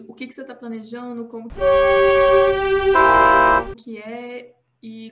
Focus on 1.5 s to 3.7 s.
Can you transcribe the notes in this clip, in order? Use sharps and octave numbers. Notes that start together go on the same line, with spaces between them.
G4 C#5
A#2 E4 C5